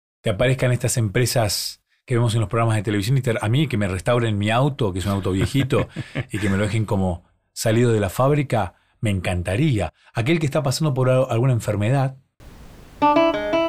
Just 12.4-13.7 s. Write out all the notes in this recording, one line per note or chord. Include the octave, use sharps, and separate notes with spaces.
D4
E4
G#3
E4